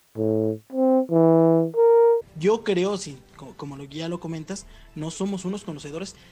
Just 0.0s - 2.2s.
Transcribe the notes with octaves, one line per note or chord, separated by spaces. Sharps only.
A2
C4
E3
A#4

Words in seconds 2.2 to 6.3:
yo creo, si, como, lo, ya lo comentas, no somos unos conocedores,